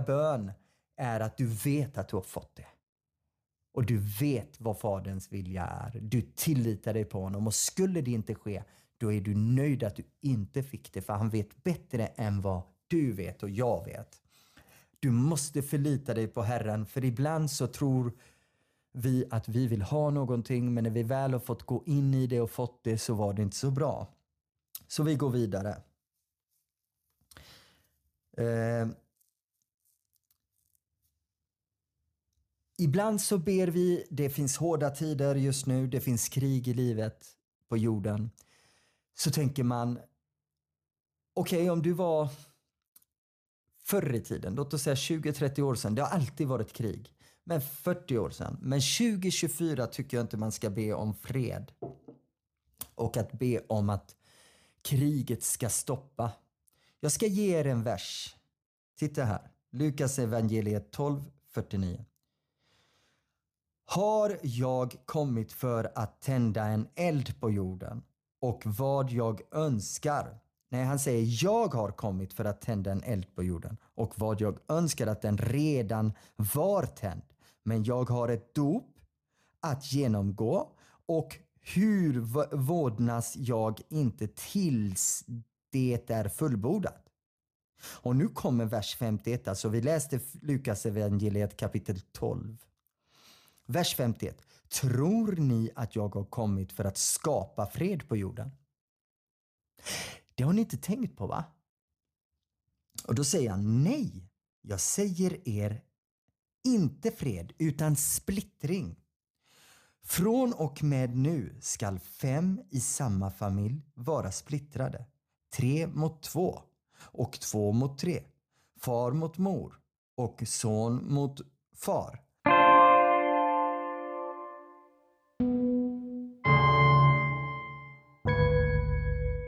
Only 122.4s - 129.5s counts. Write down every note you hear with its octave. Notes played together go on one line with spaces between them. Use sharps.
D4 F4 C5
B3
A1 D2 C#3 C6
G#1 D2 B4 G#6 C#7